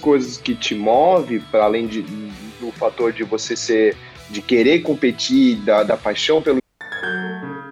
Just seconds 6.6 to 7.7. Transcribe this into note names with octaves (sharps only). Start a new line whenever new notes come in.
A6
G#6
F#3 G6
A3
C#3